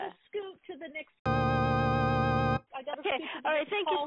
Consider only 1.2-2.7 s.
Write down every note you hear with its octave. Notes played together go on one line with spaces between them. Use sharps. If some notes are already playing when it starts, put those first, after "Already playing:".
D2 A#2 C5 G5 D#6